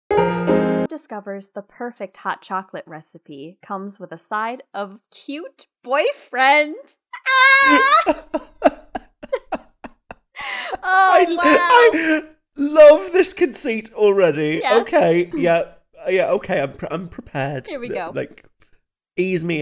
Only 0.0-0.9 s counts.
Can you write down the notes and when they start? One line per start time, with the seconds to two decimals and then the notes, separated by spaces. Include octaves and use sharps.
0.11 G#4
0.17 F3 A#4
0.47 G#3 C4 D#4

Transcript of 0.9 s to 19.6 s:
discovers the perfect hot chocolate recipe comes with a side of cute boyfriend. Ah! oh, I, wow. I love this conceit already. Yes. Okay, yeah, yeah. Okay, I'm pre- I'm prepared. Here we go. Like, ease me